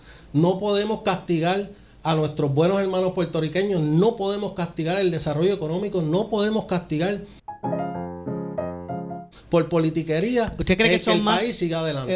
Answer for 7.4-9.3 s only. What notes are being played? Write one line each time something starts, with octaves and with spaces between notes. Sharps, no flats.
G#5
C#3 F3 G#3 G#5
D#5
F5
F2
C#3 F3 G#3
F2 D#5
C#3 F3 G#3 F5
F5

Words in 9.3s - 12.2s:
por politiquería ¿Usted cree que, son el más, país siga adelante.